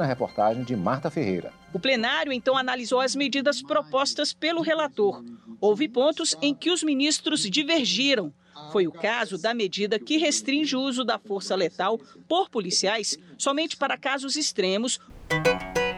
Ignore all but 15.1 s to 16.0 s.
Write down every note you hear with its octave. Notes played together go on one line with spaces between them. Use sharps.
D#3 B4
F#2 B4
F#2
F#3 B4